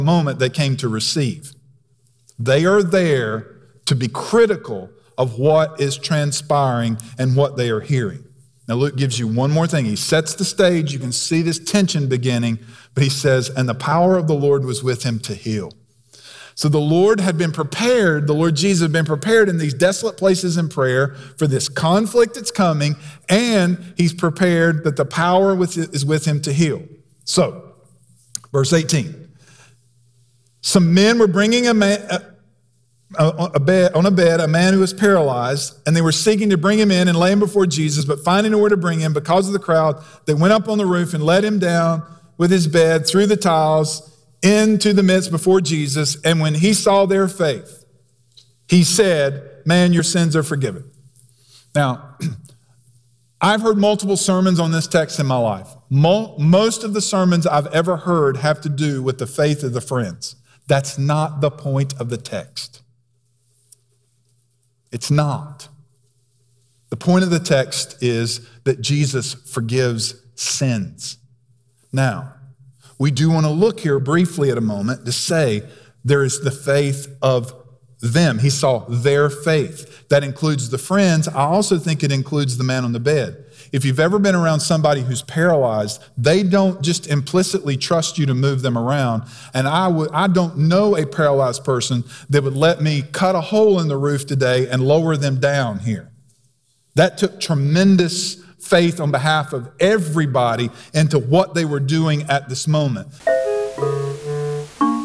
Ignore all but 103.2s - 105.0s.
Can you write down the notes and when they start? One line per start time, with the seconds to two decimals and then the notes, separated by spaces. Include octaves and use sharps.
103.27 C5 E5
103.45 G#4
103.78 C#3 F4 A4
104.22 D3
104.81 A#3 D4 C#6